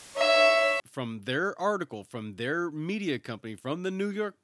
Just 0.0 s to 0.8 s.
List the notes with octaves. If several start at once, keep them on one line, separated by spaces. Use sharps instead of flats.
C#5 E5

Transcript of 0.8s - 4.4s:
from their article from their media company from the New York